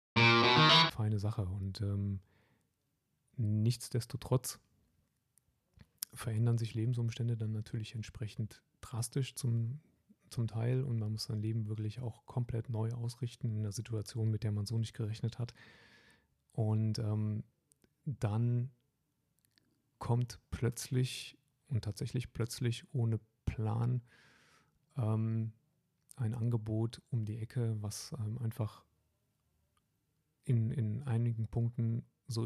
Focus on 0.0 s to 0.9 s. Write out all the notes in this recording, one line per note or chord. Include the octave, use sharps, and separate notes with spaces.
A#2
B2
D#3
E3